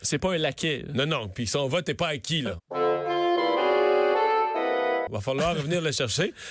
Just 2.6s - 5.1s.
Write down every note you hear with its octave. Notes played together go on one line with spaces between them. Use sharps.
F2 D3
F4
E2 G2 A#2 E4 C6
C4 C#4 F#4 G#4 C5 D5
A4
C2 A#3 E4 B4 D#5 F#5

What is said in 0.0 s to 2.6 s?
c'est pas un laquais. Non, non, puis son vote n'est pas acquis, là.